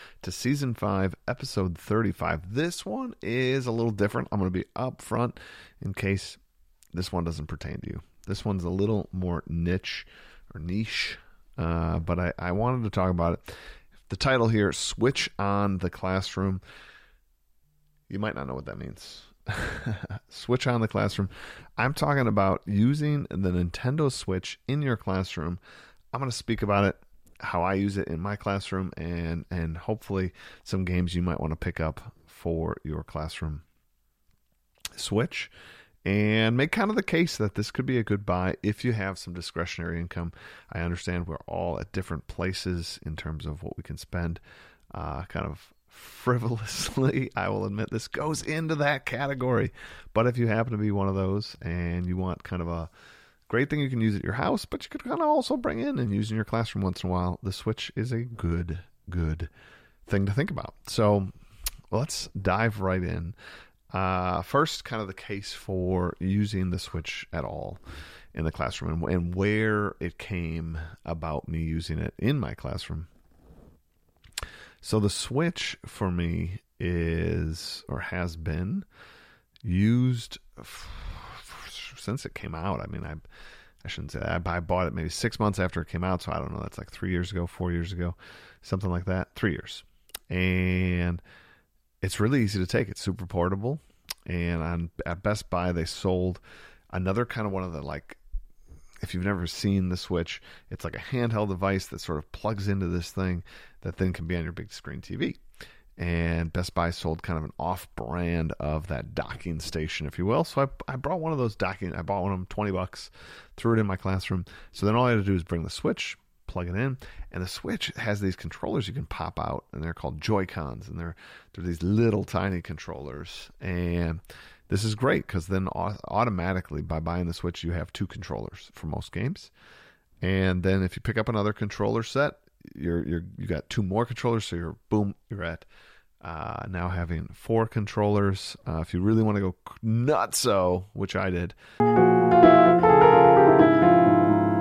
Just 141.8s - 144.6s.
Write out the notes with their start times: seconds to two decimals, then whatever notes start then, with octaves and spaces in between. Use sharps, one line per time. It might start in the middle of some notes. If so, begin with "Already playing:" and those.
Already playing: A#2 G#4
141.96 F3 F#4
142.20 A#3
142.31 F4
142.43 F3 E4
142.54 F4
142.66 F3 F4
142.78 F4
142.83 A4
142.89 C#3 G#4
143.01 A#4
143.12 C#3 F4
143.24 F4
143.37 C#3 G4
143.47 E4
143.59 G#2 E4
143.82 F3 F4
144.06 G#2
144.29 G#2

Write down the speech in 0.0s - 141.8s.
to season five, episode 35. This one is a little different. I'm going to be upfront in case this one doesn't pertain to you. This one's a little more niche or niche, uh, but I, I wanted to talk about it. The title here, Switch on the Classroom. You might not know what that means. Switch on the classroom. I'm talking about using the Nintendo Switch in your classroom. I'm going to speak about it, how I use it in my classroom, and and hopefully some games you might want to pick up for your classroom. Switch and make kind of the case that this could be a good buy if you have some discretionary income. I understand we're all at different places in terms of what we can spend, uh, kind of frivolously. I will admit this goes into that category. But if you happen to be one of those and you want kind of a great thing you can use at your house, but you could kind of also bring in and use in your classroom once in a while, the Switch is a good, good thing to think about. So let's dive right in. Uh, first, kind of the case for using the Switch at all in the classroom and, and where it came about me using it in my classroom. So, the Switch for me is or has been used f- since it came out. I mean, I I shouldn't say that. I bought it maybe six months after it came out, so I don't know. That's like three years ago, four years ago, something like that. Three years, and it's really easy to take. It's super portable. And on at Best Buy, they sold another kind of one of the like. If you've never seen the Switch, it's like a handheld device that sort of plugs into this thing that then can be on your big screen TV. And Best Buy sold kind of an off brand of that docking station, if you will. So I, I brought one of those docking, I bought one of them 20 bucks, threw it in my classroom. So then all I had to do is bring the Switch, plug it in, and the Switch has these controllers you can pop out, and they're called Joy Cons, and they're they're these little tiny controllers, and this is great because then automatically by buying the Switch you have two controllers for most games, and then if you pick up another controller set, you're you're you got two more controllers, so you're boom, you're at uh, now having four controllers. Uh, if you really want to go nutso, which I did,